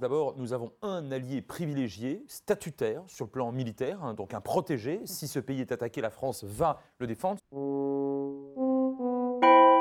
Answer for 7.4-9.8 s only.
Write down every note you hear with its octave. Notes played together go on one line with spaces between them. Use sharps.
C#3
C4
B3
E4 C5 G5 B5